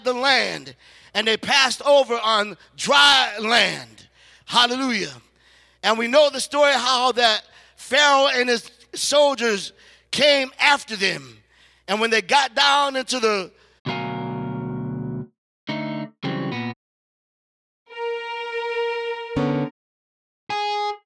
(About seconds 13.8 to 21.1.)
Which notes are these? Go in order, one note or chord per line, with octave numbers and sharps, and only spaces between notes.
D2 B2 F#3 A#4 F5 G#5
D3 A3 D#4
C#3 E3 F#3 G3 C4
A#2 B3
A#4
D3 B3 C#4
G#4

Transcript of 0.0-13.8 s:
the land, and they passed over on dry land. Hallelujah. And we know the story how that Pharaoh and his soldiers came after them. And when they got down into the